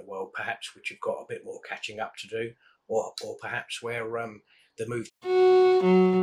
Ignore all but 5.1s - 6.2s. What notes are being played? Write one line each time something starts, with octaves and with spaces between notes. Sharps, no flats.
F#4
F#3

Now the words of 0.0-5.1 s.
the world, perhaps which have got a bit more catching up to do, or or perhaps where um, the move